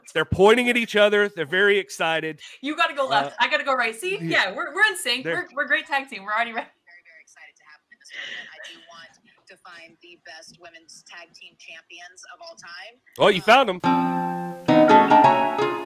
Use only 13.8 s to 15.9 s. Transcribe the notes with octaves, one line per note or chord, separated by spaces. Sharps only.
F3 C4
E3 B3 C4 D#4
A3 C#4 F#4 G#4 A4
A#3 D4 D#5 G5 A5
F#4 C#5 E5 G#5 A#5
F4 G#4